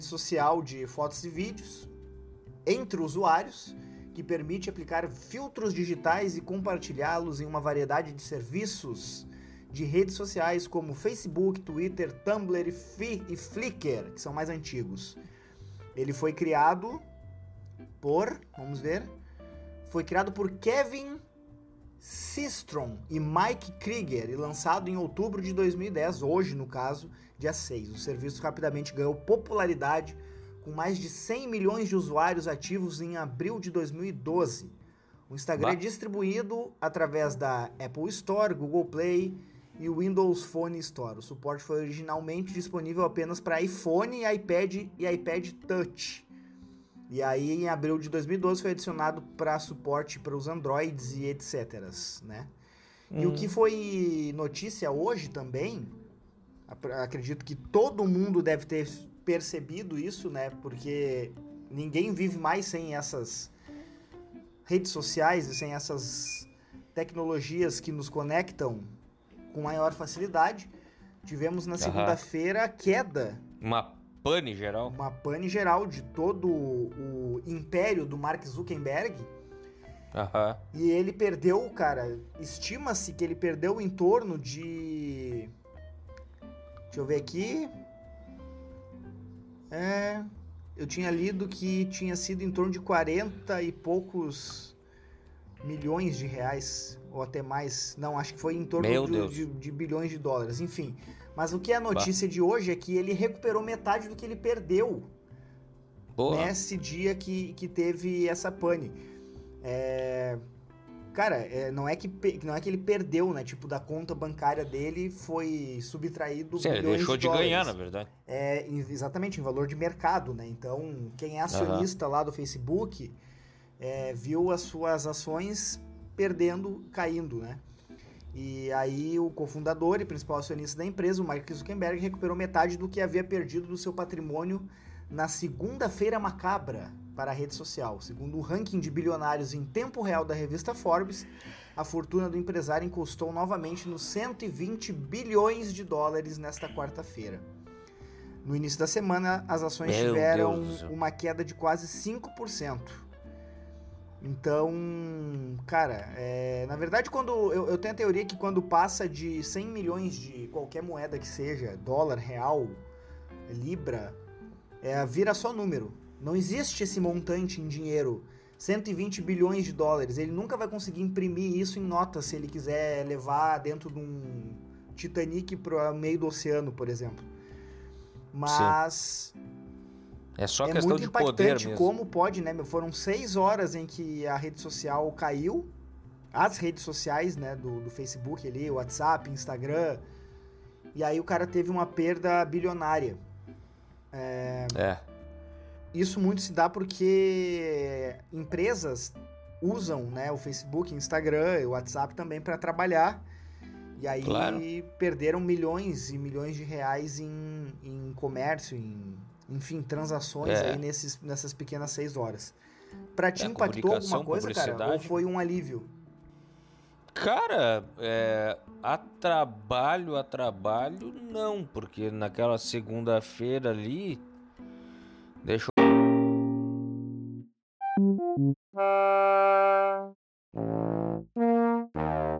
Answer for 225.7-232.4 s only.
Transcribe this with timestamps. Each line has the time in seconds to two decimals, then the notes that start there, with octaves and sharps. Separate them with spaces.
225.78 A#2 C#4 G4 A#4
227.81 G5
227.97 G3
228.18 F4
228.37 C#3
228.76 G3
230.54 A1
231.36 A#3
231.94 D#2